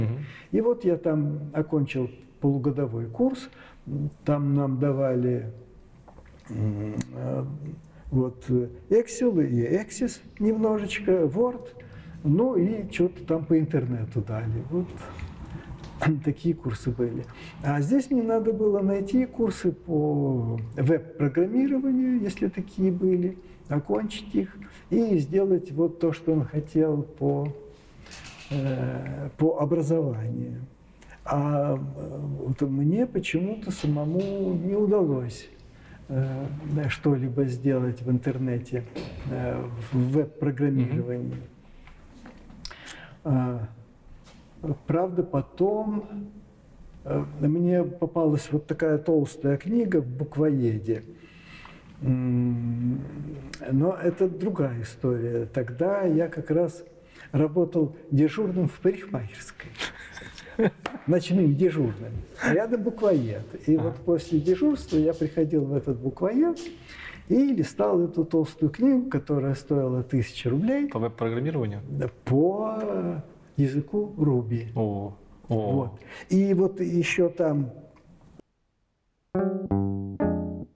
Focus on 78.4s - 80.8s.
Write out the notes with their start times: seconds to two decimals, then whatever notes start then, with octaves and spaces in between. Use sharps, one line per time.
79.35 F#3 G3
79.71 G2
80.20 F2 G#3 D4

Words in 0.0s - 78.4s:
Угу. И вот я там окончил полугодовой курс. Там нам давали э, вот Excel и Access немножечко, Word, ну и что-то там по интернету дали. Вот такие курсы были. А здесь мне надо было найти курсы по веб-программированию, если такие были, окончить их и сделать вот то, что он хотел по, э, по образованию. А вот мне почему-то самому не удалось э, что-либо сделать в интернете, э, в веб-программировании. Э, правда, потом э, мне попалась вот такая толстая книга в буквоеде. Но это другая история. Тогда я как раз работал дежурным в парикмахерской ночным дежурным. Рядом буквоед. И вот после дежурства я приходил в этот буквоед и листал эту толстую книгу, которая стоила тысячи рублей. По веб-программированию? По языку Руби. О, о. Вот. И вот еще там